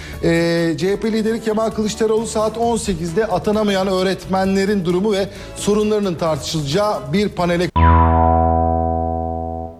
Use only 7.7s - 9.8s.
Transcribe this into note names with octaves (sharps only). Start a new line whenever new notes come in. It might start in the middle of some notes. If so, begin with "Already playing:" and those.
E2 B5